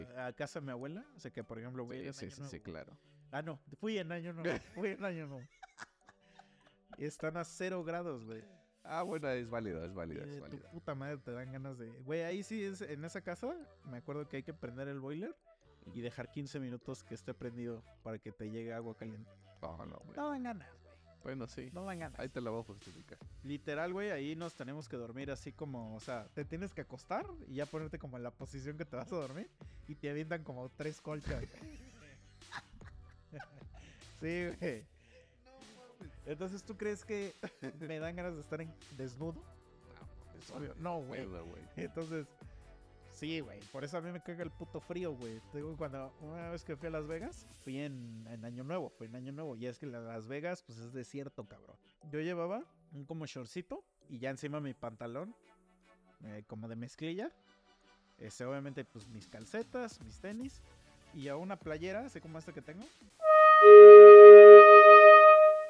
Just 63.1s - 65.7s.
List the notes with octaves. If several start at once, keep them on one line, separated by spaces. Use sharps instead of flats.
D#5
G#4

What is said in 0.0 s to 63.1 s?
A, a casa de mi abuela, o sea que por ejemplo voy Sí, sí, sí, claro. Ah, no, fui en año nuevo. Fui en año nuevo. Y están a cero grados, güey. Ah, bueno, es válido, es válido, es tu válido. puta madre te dan ganas de. Güey, ahí sí es. En esa casa, me acuerdo que hay que prender el boiler y dejar 15 minutos que esté prendido para que te llegue agua caliente. Oh, no, güey. No dan ganas, güey. Bueno, sí. No dan ganas. Ahí te la voy a justificar. Literal, güey, ahí nos tenemos que dormir así como. O sea, te tienes que acostar y ya ponerte como en la posición que te vas a dormir y te avientan como tres colchas. sí, güey. Entonces, ¿tú crees que me dan ganas de estar en desnudo? Es obvio. No, güey. Entonces, sí, güey. Por eso a mí me caga el puto frío, güey. Digo, cuando una vez que fui a Las Vegas, fui en, en Año Nuevo, fue en Año Nuevo. Y es que la- Las Vegas, pues es desierto, cabrón. Yo llevaba un como shortcito y ya encima mi pantalón, eh, como de mezclilla. Este, obviamente, pues mis calcetas, mis tenis. Y a una playera, así como esta que tengo.